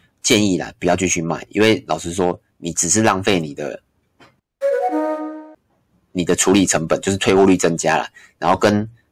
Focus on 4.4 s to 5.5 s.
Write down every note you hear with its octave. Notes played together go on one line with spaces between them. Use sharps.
C#5
B4
F#5
D#4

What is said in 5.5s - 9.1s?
你的处理成本，就是退货率增加了，然后跟